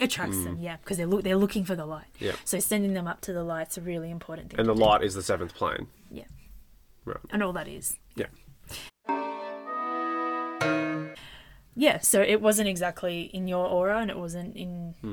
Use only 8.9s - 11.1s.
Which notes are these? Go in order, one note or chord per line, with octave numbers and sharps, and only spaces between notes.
A3 C#4 G4 D5 A#5
B3 E4 D#5
D#3 B4 C#5 E5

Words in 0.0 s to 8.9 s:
attracts them yeah because they're, look, they're looking for the light Yeah. so sending them up to the light's a really important thing And the do. light is the seventh plane. yeah Right. and all that is Yeah.